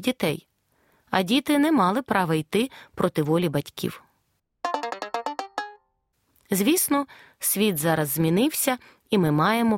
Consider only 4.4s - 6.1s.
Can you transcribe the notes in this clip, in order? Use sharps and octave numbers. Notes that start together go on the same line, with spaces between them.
F4
D4
A#3
G3
G#3
A#3
D4
G4
G#4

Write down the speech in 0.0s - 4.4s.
дітей, а діти не мали права йти проти волі батьків.